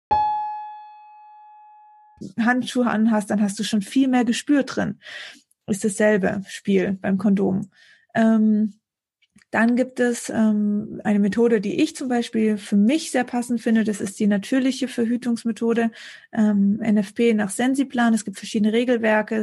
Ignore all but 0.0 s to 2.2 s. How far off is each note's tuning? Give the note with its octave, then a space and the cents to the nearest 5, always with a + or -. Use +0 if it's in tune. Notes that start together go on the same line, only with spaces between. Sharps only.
G#5 +30